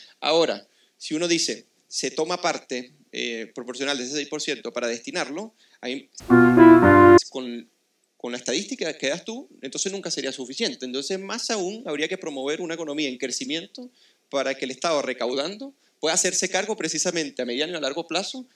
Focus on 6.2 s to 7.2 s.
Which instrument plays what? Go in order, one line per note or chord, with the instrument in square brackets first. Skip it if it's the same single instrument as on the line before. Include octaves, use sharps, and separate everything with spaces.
[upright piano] B2 [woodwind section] F4
[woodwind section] E4 [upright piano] F4
[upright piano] G2 [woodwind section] F4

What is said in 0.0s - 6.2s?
Ahora, si uno dice, se toma parte eh, proporcional de ese 6% para destinarlo, ahí,